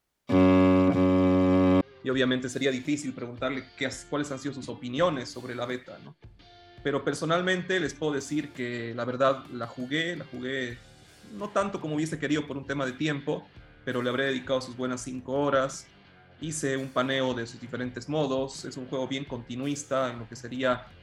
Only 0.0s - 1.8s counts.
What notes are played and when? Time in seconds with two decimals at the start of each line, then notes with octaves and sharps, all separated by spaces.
0.31 F#2
0.94 F#2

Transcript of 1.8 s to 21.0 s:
y obviamente sería difícil preguntarle qué, cuáles han sido sus opiniones sobre la beta, ¿no? Pero personalmente les puedo decir que la verdad la jugué, la jugué no tanto como hubiese querido por un tema de tiempo, pero le habré dedicado sus buenas cinco horas. Hice un paneo de sus diferentes modos. Es un juego bien continuista en lo que sería